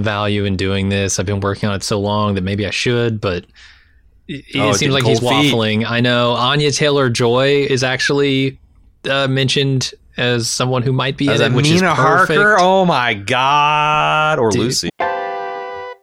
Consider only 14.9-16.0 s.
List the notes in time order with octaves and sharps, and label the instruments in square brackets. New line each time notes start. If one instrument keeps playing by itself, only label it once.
[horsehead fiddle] G4 [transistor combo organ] B4 [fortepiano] C5 A5 [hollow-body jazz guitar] F5